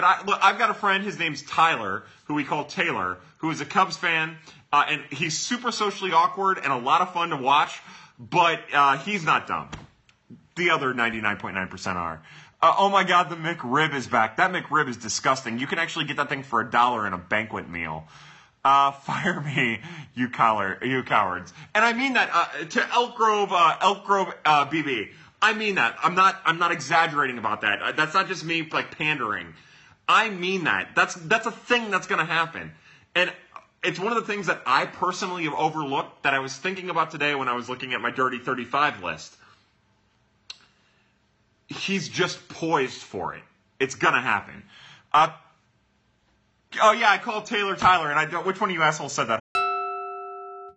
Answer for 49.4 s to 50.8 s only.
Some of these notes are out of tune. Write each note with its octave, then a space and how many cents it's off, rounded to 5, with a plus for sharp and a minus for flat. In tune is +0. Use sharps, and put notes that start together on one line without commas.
G4 +0 F5 +45 E6 +5